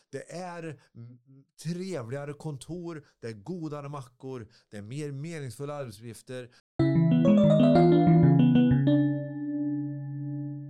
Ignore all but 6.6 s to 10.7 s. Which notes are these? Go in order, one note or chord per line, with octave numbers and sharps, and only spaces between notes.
C#3 E4 E5
E3
B3
G#3 C#5
D5
D#3
D#5
B3 E5
E3 F4 F5
D4
E3
C#3
B3
B3
C#3
D4